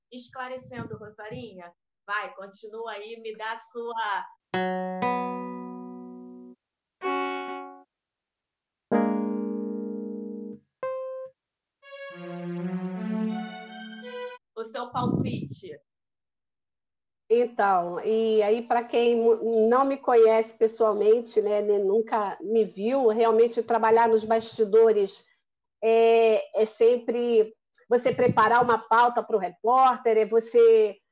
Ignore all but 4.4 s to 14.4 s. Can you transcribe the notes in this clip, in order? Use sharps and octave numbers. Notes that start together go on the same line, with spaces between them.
F#3
B3
C#4 F#4
G#3 A#3 D4 G#4 A#4
C5
C#5
F3
F#3
A3
F#5
G6
B4